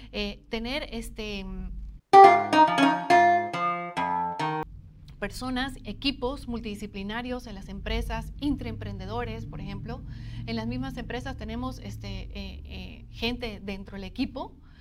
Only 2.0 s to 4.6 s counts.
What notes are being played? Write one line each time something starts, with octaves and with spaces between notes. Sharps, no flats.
G4
G#2 F4
D#4
F3
C#4
D#4
G#2 F4
F3
F2
D#3